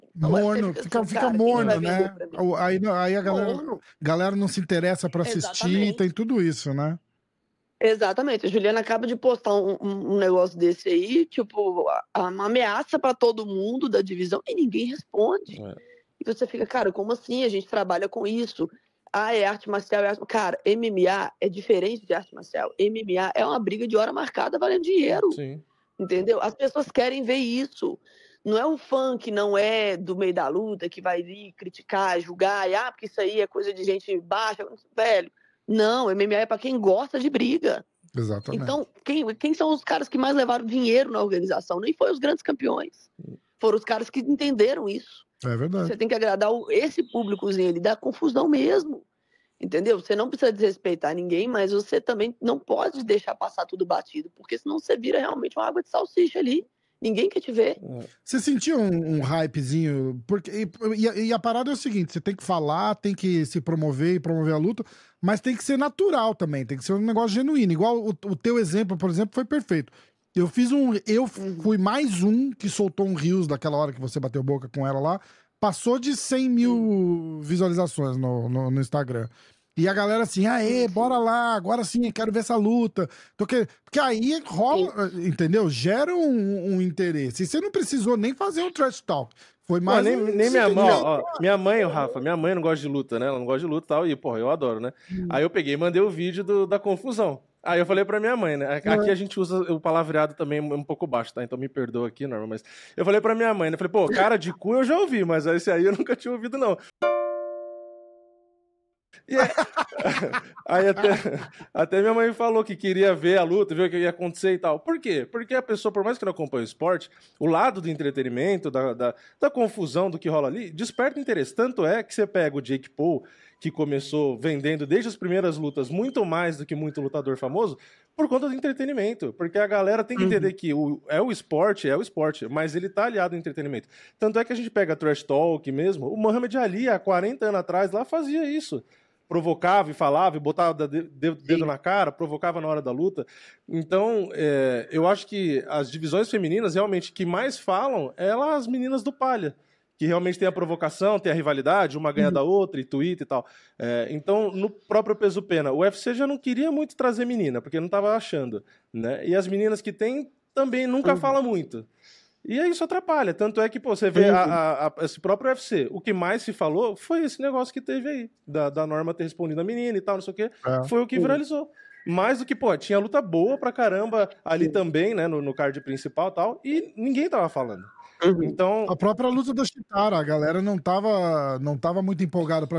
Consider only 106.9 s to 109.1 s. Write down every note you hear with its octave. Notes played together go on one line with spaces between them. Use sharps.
F4 D5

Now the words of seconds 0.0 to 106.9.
Você Morno, fica fica, cara, morno, né? Aí, aí a galera, Morno. galera não se interessa pra assistir, tem tudo isso, né? Exatamente. A Juliana acaba de postar um, um- negócio desse aí, tipo, uma ameaça pra todo mundo da divisão e ninguém responde. É. E você fica, cara, como assim? A gente trabalha com isso. Ah, é arte marcial, é arte... Cara, MMA é diferente de arte marcial. MMA é uma briga de hora marcada valendo dinheiro. Sim. Entendeu? As pessoas querem ver isso. Não é o fã que não é do meio da luta, que vai vir criticar, julgar, e, ah, porque isso aí é coisa de gente baixa. Velho, não, MMA é pra quem gosta de briga. Exatamente. Então, quem, quem são os caras que mais levaram dinheiro na organização? Nem foi os grandes campeões. Foram os caras que entenderam isso. É verdade. Você tem que agradar o- esse públicozinho ali, dá confusão mesmo. Entendeu? Você não precisa desrespeitar ninguém, mas você também não pode deixar passar tudo batido, porque senão você vira realmente uma água de salsicha ali. Ninguém quer te ver. Você sentia um, um hypezinho? Porque, e, e a- e a parada é o seguinte: você tem que falar, tem que se promover e promover a luta, mas tem que ser natural também, tem que ser um negócio genuíno. Igual o, o teu exemplo, por exemplo, foi perfeito. Eu fiz um. Eu fui mais um que soltou um rios daquela hora que você bateu boca com ela lá. Passou de 100 mil visualizações no, no, no Instagram. E a galera assim, aê, bora lá, agora sim, quero ver essa luta. Porque, porque aí rola, entendeu? Gera um, um interesse. E você não precisou nem fazer um trash talk. Foi Pô, mais. nem, um nem minha mãe, ó, minha mãe, o Rafa, minha mãe não gosta de luta, né? Ela não gosta de luta e tal, e, porra, eu adoro, né? Aí eu peguei e mandei o vídeo do- da confusão. Aí eu falei pra minha mãe, né? Aqui a gente usa o palavreado também um pouco baixo, tá? Então me perdoa aqui, Norma, mas eu falei pra minha mãe, né? Falei, pô, cara de cu eu já ouvi, mas esse aí eu nunca tinha ouvido, não.